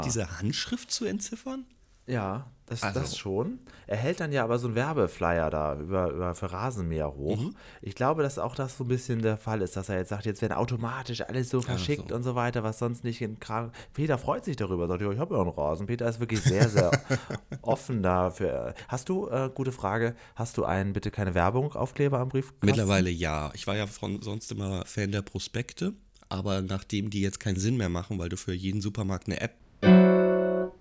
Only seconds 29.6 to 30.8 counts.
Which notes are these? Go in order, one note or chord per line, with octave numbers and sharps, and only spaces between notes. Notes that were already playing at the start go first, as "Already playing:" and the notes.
F#3 E4 F#4 C5 D5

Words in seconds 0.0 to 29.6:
diese Handschrift zu entziffern? Ja, das, Also- das schon. Er hält dann ja aber so einen Werbeflyer da über, über für Rasenmäher hoch. Mhm. Ich glaube, dass auch das so ein bisschen der Fall ist, dass er jetzt sagt, jetzt werden automatisch alles so verschickt so. und so weiter, was sonst nicht in Kram. Peter freut sich darüber, sagt, ja, ich habe ja einen Rasen. Peter ist wirklich sehr, sehr offen dafür. Hast du, äh, gute Frage, hast du einen bitte keine Werbung Aufkleber am Brief? Mittlerweile ja. Ich war ja von sonst immer Fan der Prospekte, aber nachdem die jetzt keinen Sinn mehr machen, weil du für jeden Supermarkt eine App